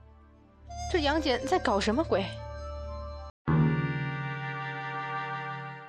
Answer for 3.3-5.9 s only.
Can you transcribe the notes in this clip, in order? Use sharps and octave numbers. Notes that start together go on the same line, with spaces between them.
D#2 C#3 F3 D4 G4 A#4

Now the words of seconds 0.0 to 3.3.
这杨戬在搞什么鬼？